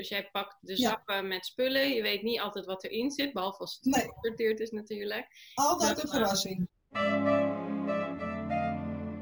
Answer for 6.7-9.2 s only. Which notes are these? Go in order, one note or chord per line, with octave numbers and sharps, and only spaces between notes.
G#2 F3 G#3 C#4 D5 E5
D5 E5
D5 E5
F2 D3 F#3 A3 D4 D5 E5
D#5 F5